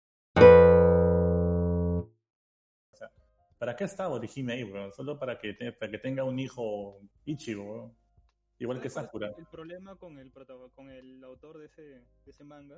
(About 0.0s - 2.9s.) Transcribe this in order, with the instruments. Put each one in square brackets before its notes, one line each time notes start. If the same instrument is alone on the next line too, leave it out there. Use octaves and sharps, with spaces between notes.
[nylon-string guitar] F2 B4